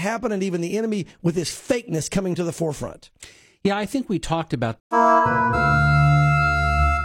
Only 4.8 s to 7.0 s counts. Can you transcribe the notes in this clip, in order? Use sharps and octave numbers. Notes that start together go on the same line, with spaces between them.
A#3 E4
A#2 B4
D2 F5 E6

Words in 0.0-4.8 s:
happen, and even the enemy with his fakeness coming to the forefront. Yeah, I think we talked about